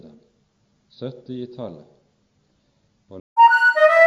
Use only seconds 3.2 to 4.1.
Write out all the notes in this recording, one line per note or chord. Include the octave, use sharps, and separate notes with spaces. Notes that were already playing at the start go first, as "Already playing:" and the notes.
A#5
F#6
D#5
E5